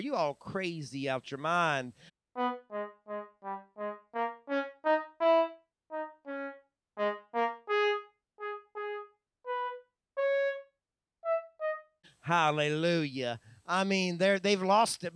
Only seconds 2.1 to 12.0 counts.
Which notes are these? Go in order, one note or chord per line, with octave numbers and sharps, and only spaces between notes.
B3
G#3
G#3
G3
G#3
A#3
C#4
D#4
E4
D#4
C#4
G#3
A#3
G#4
G#4
G#4
B4
C#5
E5
D#5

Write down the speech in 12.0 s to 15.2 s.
Hallelujah. I mean, they're, they've lost it.